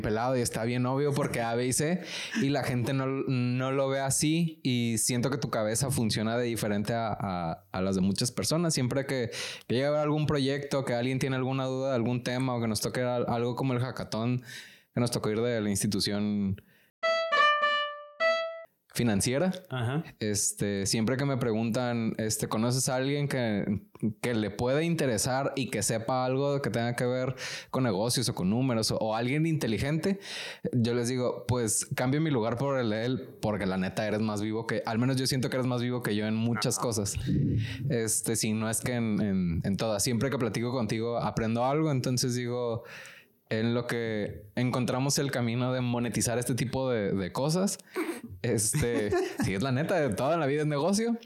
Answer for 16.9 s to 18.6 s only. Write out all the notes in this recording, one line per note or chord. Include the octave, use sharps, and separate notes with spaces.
E5
D5
D5
E5